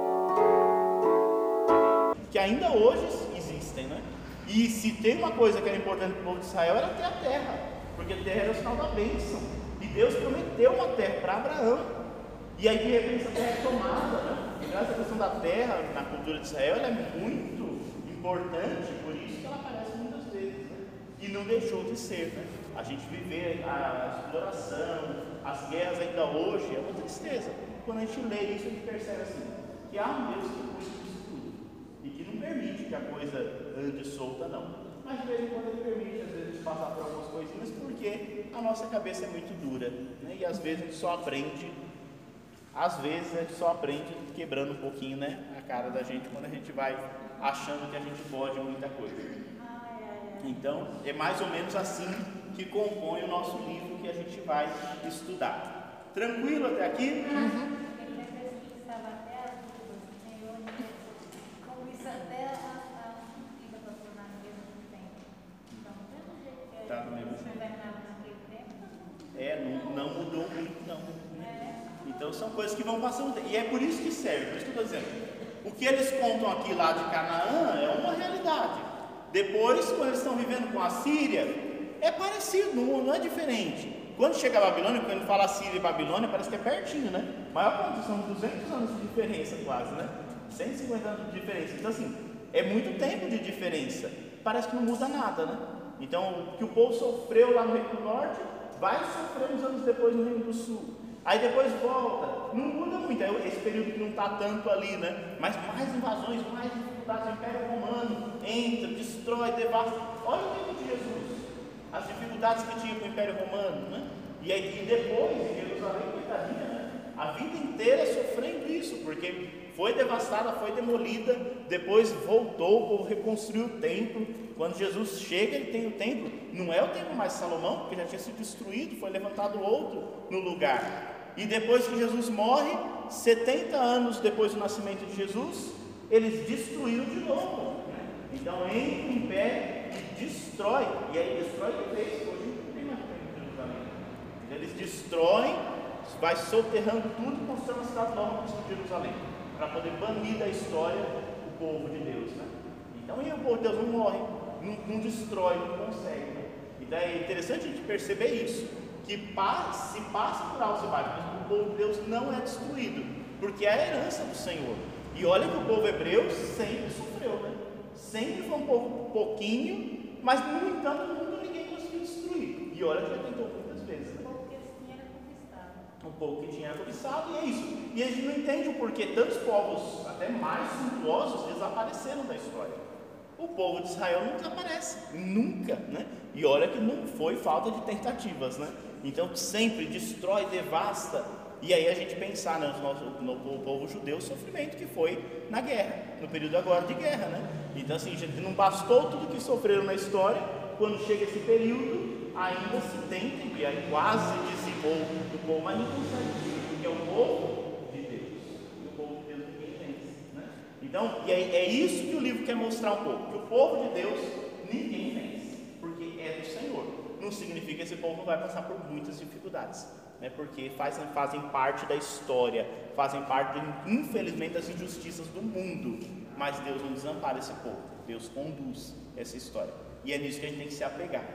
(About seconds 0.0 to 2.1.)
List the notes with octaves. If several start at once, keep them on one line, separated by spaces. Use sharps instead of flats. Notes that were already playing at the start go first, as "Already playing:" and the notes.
Already playing: F#3 A3 C#4 D5
F#4
F#3 A3 C#4 G#4
A3 C#4 E4
A3 C#4 E4 E5